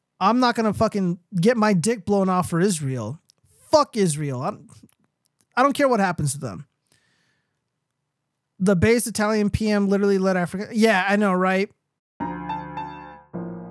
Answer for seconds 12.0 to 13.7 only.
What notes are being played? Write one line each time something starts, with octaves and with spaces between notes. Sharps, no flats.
D2 D3 F3 A#5
A5
A5
A#1 A2 F3 A#3